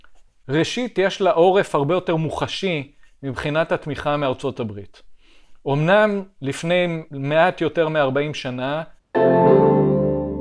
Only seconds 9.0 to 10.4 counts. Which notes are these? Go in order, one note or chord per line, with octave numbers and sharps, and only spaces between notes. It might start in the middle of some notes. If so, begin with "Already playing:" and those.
C3 F3 A3 C4 A5
D2 D3 G3 C4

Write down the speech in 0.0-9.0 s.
ראשית, יש לה עורף הרבה יותר מוחשי מבחינת התמיכה מארצות הברית. אמנם לפני מעט יותר מ-40 שנה,